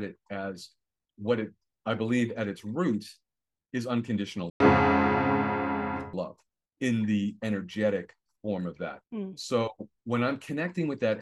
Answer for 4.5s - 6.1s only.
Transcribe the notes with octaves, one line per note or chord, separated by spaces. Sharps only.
F2 G#2 C#3